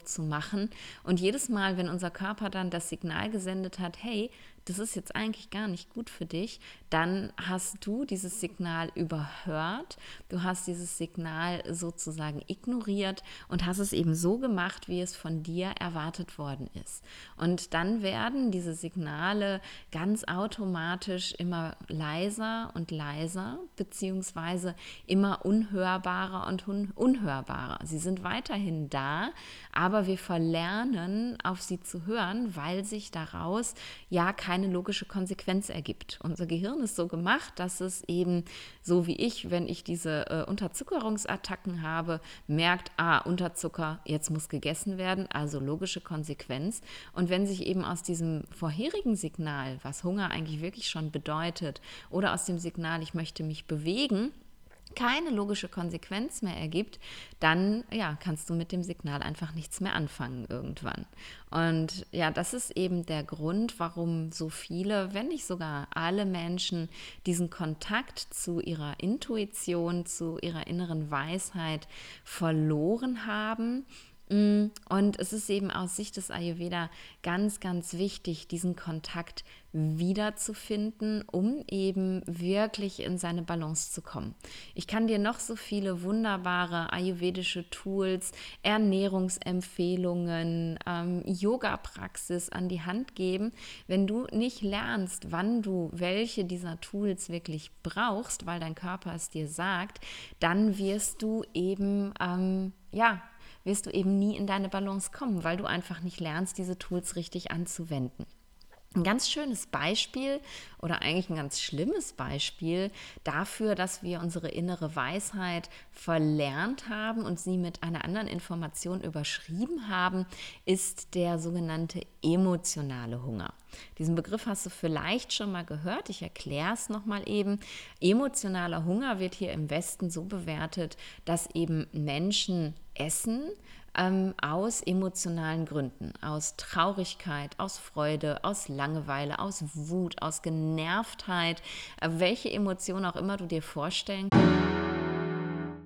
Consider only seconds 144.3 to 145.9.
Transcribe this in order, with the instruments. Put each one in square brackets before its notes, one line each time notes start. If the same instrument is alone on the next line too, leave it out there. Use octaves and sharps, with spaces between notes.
[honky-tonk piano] E2 E3 F#3 D4